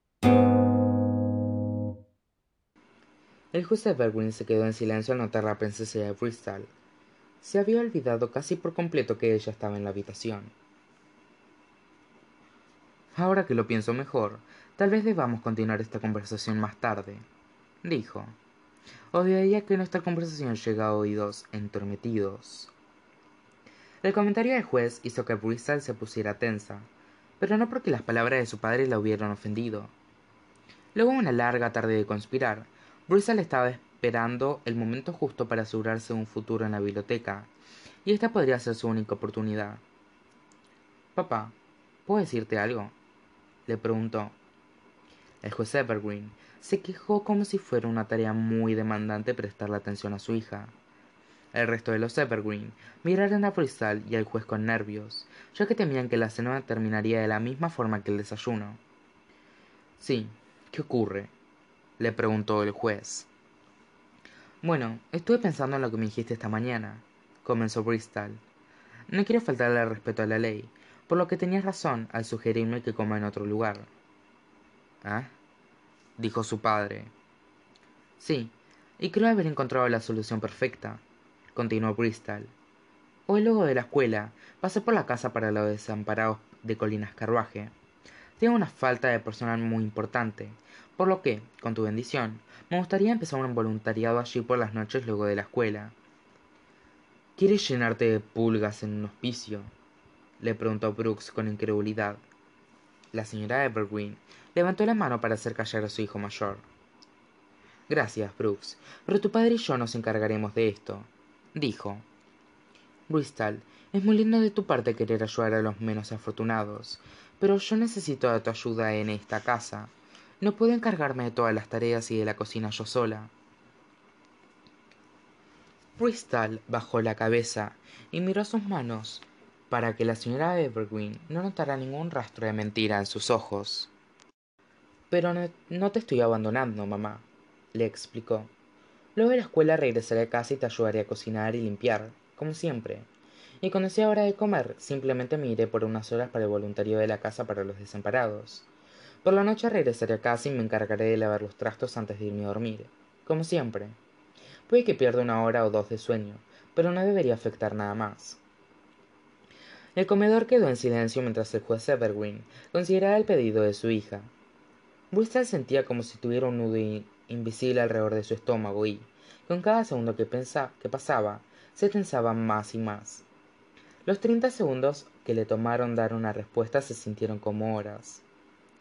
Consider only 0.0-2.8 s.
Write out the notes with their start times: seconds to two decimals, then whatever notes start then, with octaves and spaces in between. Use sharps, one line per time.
0.23 G#2 B3 C4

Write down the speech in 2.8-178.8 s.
El juez Evergreen se quedó en silencio al notar la princesa de Bristol. Se había olvidado casi por completo que ella estaba en la habitación. Ahora que lo pienso mejor, tal vez debamos continuar esta conversación más tarde, dijo. Odiaría que nuestra conversación llegue a oídos entrometidos. El comentario del juez hizo que Bristol se pusiera tensa, pero no porque las palabras de su padre la hubieran ofendido. Luego de una larga tarde de conspirar, Bristol estaba esperando el momento justo para asegurarse un futuro en la biblioteca, y esta podría ser su única oportunidad. Papá, ¿puedo decirte algo? le preguntó. El juez Evergreen se quejó como si fuera una tarea muy demandante prestarle atención a su hija. El resto de los Evergreen miraron a Bristol y al juez con nervios, ya que temían que la cena terminaría de la misma forma que el desayuno. Sí, ¿qué ocurre? Le preguntó el juez. Bueno, estuve pensando en lo que me dijiste esta mañana, comenzó Bristol. No quiero faltarle al respeto a la ley, por lo que tenías razón al sugerirme que coma en otro lugar. ¿Ah? dijo su padre. Sí, y creo haber encontrado la solución perfecta, continuó Bristol. Hoy luego de la escuela pasé por la casa para los desamparados de Colinas Carruaje. Tengo una falta de personal muy importante, por lo que, con tu bendición, me gustaría empezar un voluntariado allí por las noches luego de la escuela. ¿Quieres llenarte de pulgas en un hospicio? le preguntó Brooks con incredulidad. La señora Evergreen levantó la mano para hacer callar a su hijo mayor. Gracias, Brooks, pero tu padre y yo nos encargaremos de esto, dijo. Bristol, es muy lindo de tu parte querer ayudar a los menos afortunados, pero yo necesito de tu ayuda en esta casa. No puedo encargarme de todas las tareas y de la cocina yo sola. Bristol bajó la cabeza y miró sus manos para que la señora Evergreen no notara ningún rastro de mentira en sus ojos. Pero no, te estoy abandonando, mamá, le explicó. Luego de la escuela regresaré a casa y te ayudaré a cocinar y limpiar, como siempre. Y cuando sea hora de comer, simplemente me iré por unas horas para el voluntario de la casa para los desamparados. Por la noche regresaré a casa y me encargaré de lavar los trastos antes de irme a dormir, como siempre. Puede que pierda una hora o dos de sueño, pero no debería afectar nada más. El comedor quedó en silencio mientras el juez Evergreen consideraba el pedido de su hija. Bristol sentía como si tuviera un nudo invisible alrededor de su estómago y, con cada segundo que, que pasaba, se tensaba más y más. Los treinta segundos que le tomaron dar una respuesta se sintieron como horas.